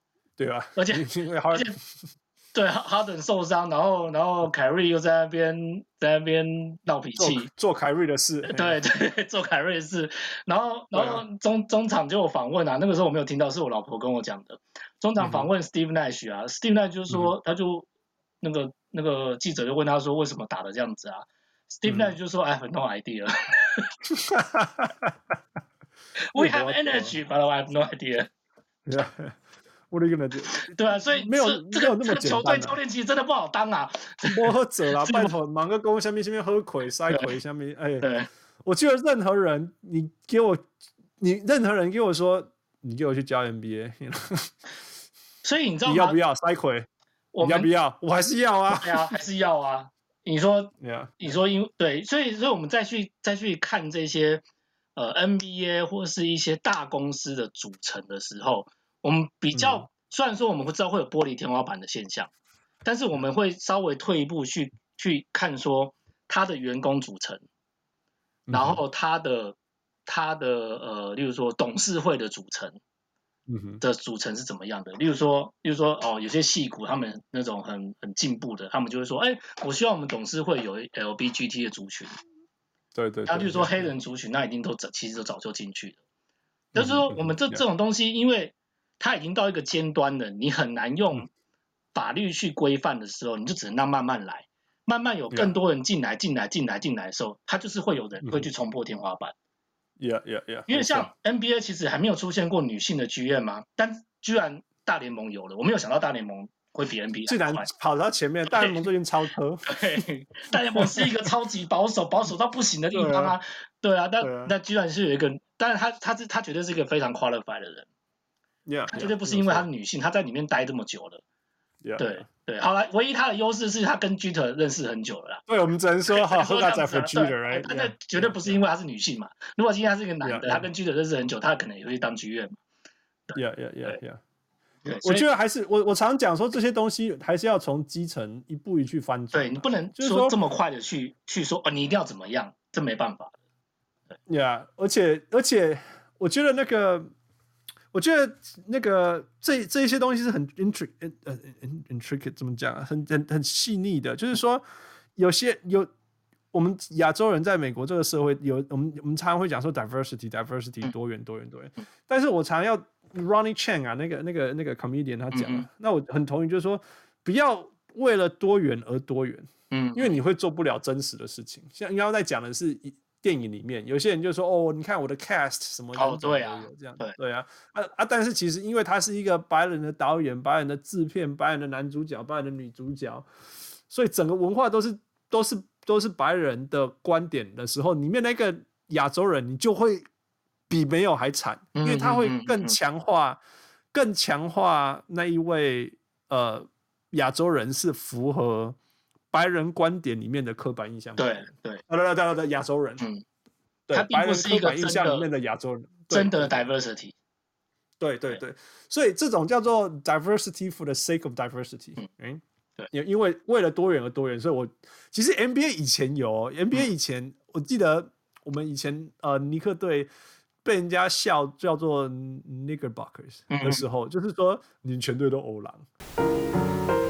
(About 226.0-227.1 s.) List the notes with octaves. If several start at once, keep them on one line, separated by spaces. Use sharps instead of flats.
C#2 C#3 E3 A#4
F#2 D3 F#3
E3 A#4 C5